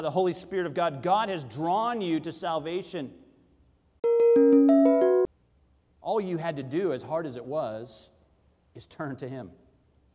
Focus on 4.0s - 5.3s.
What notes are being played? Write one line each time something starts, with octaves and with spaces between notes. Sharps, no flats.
A#4
A#4
C#4
C#4
E5
B4
F#4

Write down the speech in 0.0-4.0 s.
the Holy Spirit of God. God has drawn you to salvation.